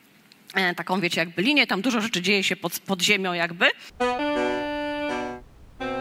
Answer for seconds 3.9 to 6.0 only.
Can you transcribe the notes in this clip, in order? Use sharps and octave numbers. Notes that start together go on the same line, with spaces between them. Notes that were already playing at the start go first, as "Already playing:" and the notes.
B3
D4
B2
B2
B2 C4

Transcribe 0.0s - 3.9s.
e, taką wiecie, jakby linię, tam dużo rzeczy dzieje się pod, pod ziemią jakby.